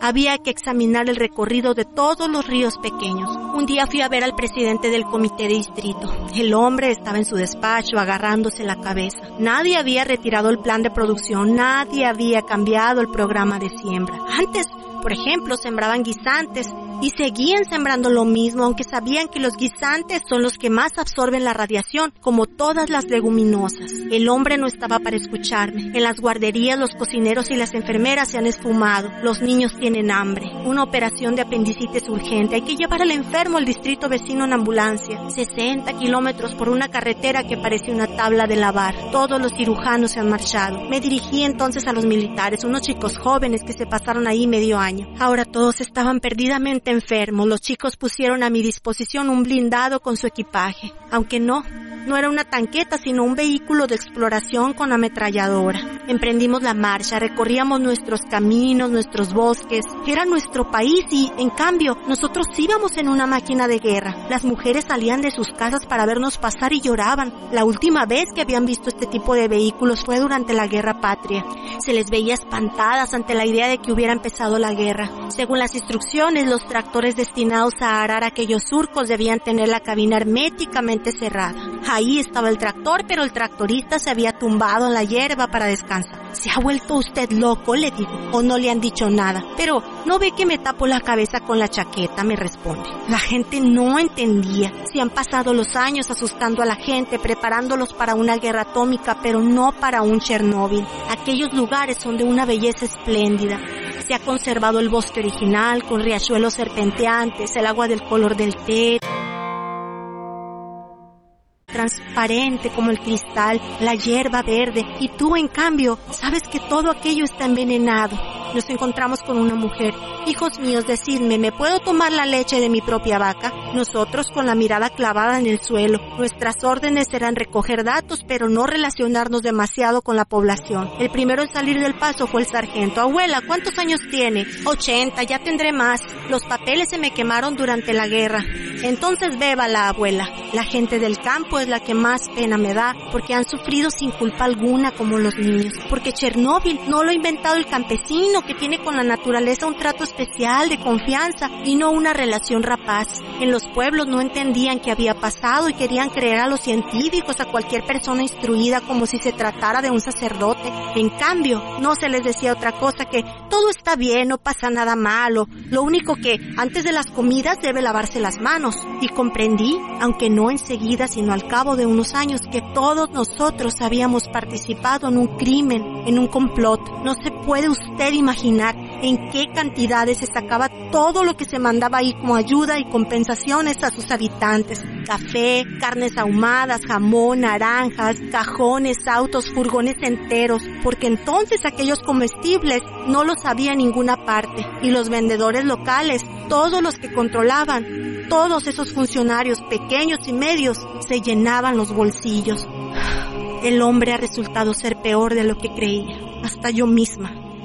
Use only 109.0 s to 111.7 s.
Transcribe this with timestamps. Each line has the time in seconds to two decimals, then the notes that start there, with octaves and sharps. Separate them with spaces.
109.02 F3 A#3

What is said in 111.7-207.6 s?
transparente como el cristal, la hierba verde. Y tú, en cambio, sabes que todo aquello está envenenado. Nos encontramos con una mujer. Hijos míos, decidme, ¿me puedo tomar la leche de mi propia vaca? Nosotros con la mirada clavada en el suelo. Nuestras órdenes eran recoger datos, pero no relacionarnos demasiado con la población. El primero en salir del paso fue el sargento. Abuela, ¿cuántos años tiene? 80, ya tendré más. Los papeles se me quemaron durante la guerra. Entonces beba la abuela. La gente del campo es la que más pena me da, porque han sufrido sin culpa alguna como los niños. Porque Chernóbil no lo ha inventado el campesino, que tiene con la naturaleza un trato especial de confianza y no una relación rapaz. En los pueblos no entendían qué había pasado y querían creer a los científicos, a cualquier persona instruida como si se tratara de un sacerdote. En cambio, no se les decía otra cosa que todo está bien, no pasa nada malo. Lo único que antes de las comidas debe lavarse las manos. Y comprendí, aunque no enseguida, sino al cabo de unos años, que todos nosotros habíamos participado en un crimen, en un complot. No se puede usted imaginar en qué cantidades se sacaba todo lo que se mandaba ahí como ayuda y compensaciones a sus habitantes. Café, carnes ahumadas, jamón, naranjas, cajones, autos, furgones enteros, porque entonces aquellos comestibles no los había en ninguna parte y los vendedores locales, todos los que controlaban, todos esos funcionarios pequeños y medios, se llenaban los bolsillos. El hombre ha resultado ser peor de lo que creía, hasta yo misma